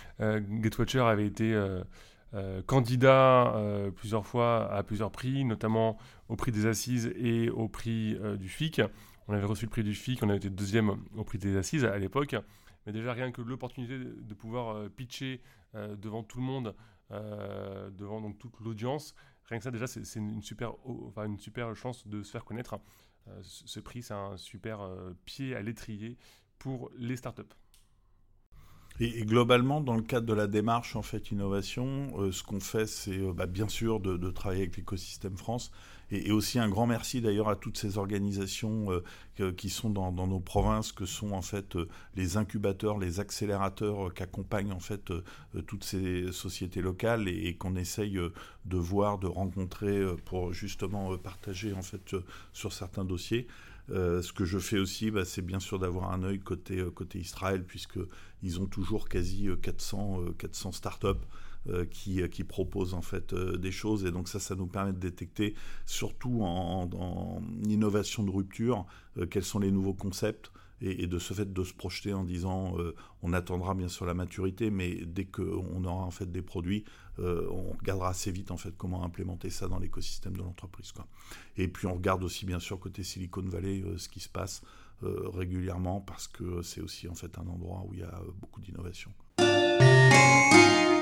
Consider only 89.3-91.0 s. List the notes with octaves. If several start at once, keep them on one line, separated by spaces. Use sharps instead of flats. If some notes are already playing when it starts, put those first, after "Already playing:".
D4 F4
C3 A#6
C#4 C5 G#5 C7 C#7
D#4 F4